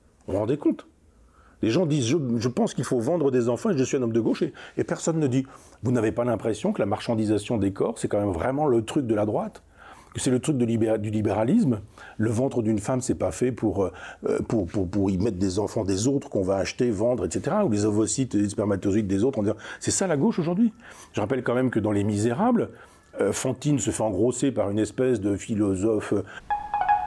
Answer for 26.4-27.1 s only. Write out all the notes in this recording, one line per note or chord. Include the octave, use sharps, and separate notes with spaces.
G#5
G#5
F#5
G#5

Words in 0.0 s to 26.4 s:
Vous vous rendez compte? Les gens disent je, pense qu'il faut vendre des enfants et je suis un homme de gauche et, personne ne dit vous n'avez pas l'impression que la marchandisation des corps c'est quand même vraiment le truc de la droite? Que c'est le truc du libéralisme? Le ventre d'une femme, c'est pas fait pour, euh, pour, pour, pour, y mettre des enfants des autres qu'on va acheter, vendre, etc. Ou les ovocytes et les spermatozoïdes des autres. C'est ça la gauche aujourd'hui? Je rappelle quand même que dans Les Misérables, euh, Fantine se fait engrosser par une espèce de philosophe euh,